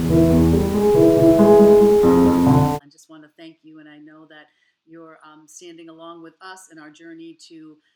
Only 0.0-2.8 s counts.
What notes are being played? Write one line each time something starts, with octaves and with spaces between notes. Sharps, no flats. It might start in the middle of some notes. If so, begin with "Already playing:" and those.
Already playing: E2
E3
E2
G3
G#3
E3
E3
G#3
G#3
G#3
F2
F2
D3